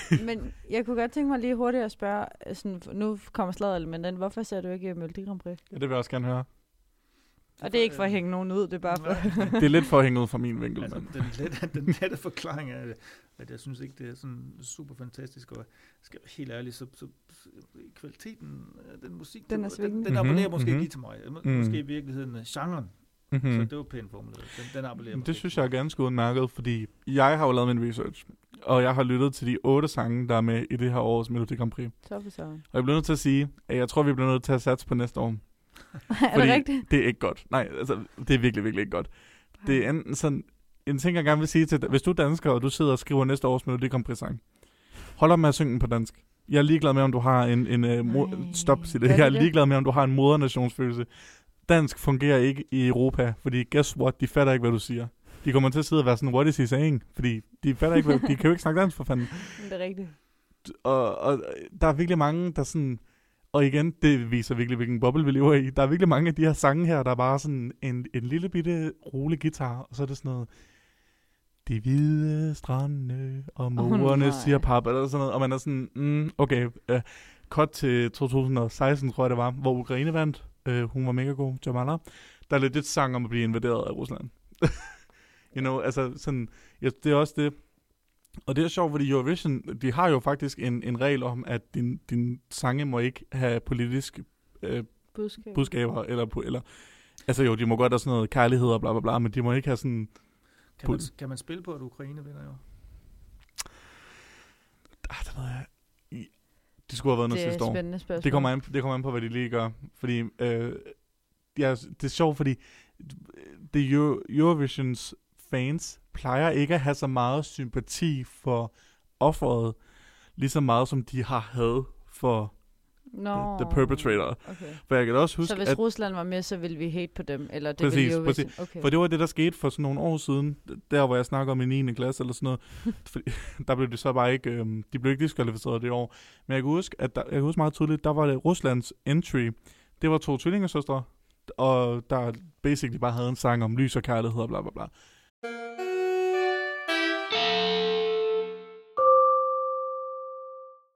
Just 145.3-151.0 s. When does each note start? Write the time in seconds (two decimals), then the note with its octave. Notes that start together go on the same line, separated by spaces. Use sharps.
145.43 A#3
145.78 F#4
146.33 D5
146.88 E4 G4
147.32 A4 F5
148.97 C5 D6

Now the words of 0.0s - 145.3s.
men jeg kunne godt tænke mig lige hurtigt at spørge, sådan, nu kommer slaget hvorfor ser du ikke Melodi Grand Prix? ja, det vil jeg også gerne høre. Og det er ikke for at hænge nogen ud, det er bare for... Det er lidt for at hænge ud fra min vinkel. Altså, men. den, lette, den lette forklaring er, at jeg synes ikke, det er sådan super fantastisk, og skal være helt ærlig, så, så, så kvaliteten den musik, Den er den, den appellerer Mhm, måske mhm. lige til mig. Må, Mm. Måske i virkeligheden øh, genren, mm. så Mm-hmm. det var pænt formuleret. Den, den appellerer Det synes jeg er ganske udmærket, fordi jeg har jo lavet min research, og jeg har lyttet til de otte sange, der er med i det her års Melodi Grand Prix. Så for søren. Og jeg bliver nødt til at sige, at jeg tror, vi bliver nødt til at satse på næste år. er det rigtigt? det er ikke godt. Nej, altså, det er virkelig, virkelig ikke godt. Det er enten sådan, en ting, jeg gerne vil sige til dig, hvis du er dansker, og du sidder og skriver næste års Melodi Grand Prix sang, hold op med at synge den på dansk. Jeg er ligeglad med, om du har en, en uh, mo- stop, sig det. Jeg er ligeglad med, om du har en modernationsfølelse. Dansk fungerer ikke i Europa, fordi guess what, de fatter ikke, hvad du siger. De kommer til at sidde og være sådan, what is he saying? Fordi de fatter ikke, hvad, de kan jo ikke snakke dansk for fanden. Det er rigtigt. Og, og der er virkelig mange, der sådan... Og igen, det viser virkelig, hvilken boble vi lever i. Der er virkelig mange af de her sange her, der er bare sådan en, en lille bitte rolig guitar, og så er det sådan noget... De hvide strande og morerne nej. oh, siger pap, eller sådan noget. Og man er sådan, mm, okay, uh, cut til 2016, tror jeg det var, hvor Ukraine vandt. Uh, hun var mega god, Jamala. Der er lidt sang om at blive invaderet af Rusland. you know, altså sådan, ja, det er også det, og det er sjovt, fordi Eurovision, de har jo faktisk en, en regel om, at din, din sange må ikke have politiske øh, Budskab. budskaber, eller, på- eller, altså jo, de må godt have sådan noget kærlighed og bla bla bla, men de må ikke have sådan, Kan man, kan man spille på, at Ukraine vinder jo? ah, det ved jeg, det skulle have været noget det er sidste år. spændende spørgsmål. Det kommer, an, det kommer an på, hvad de lige gør. Fordi øh, ja, det er sjovt, fordi det Euro, Eurovisions fans plejer ikke at have så meget sympati for offeret, lige så meget som de har had for Nå. the perpetrator. Okay. For jeg kan også huske, så hvis at, Rusland var med, så ville vi hate på dem? Eller det Præcis, ville Eurovision? Okay. for det var det, der skete for sådan nogle år siden, der hvor jeg snakker om i 9. klasse eller sådan noget, fordi, der blev det så bare ikke, øhm, de blev ikke diskvalificeret det år. Men jeg kan huske, at der, jeg kan huske meget tydeligt, der var det Ruslands entry, det var to tvillingesøstre, og der basically bare havde en sang om lys og kærlighed og bla bla bla.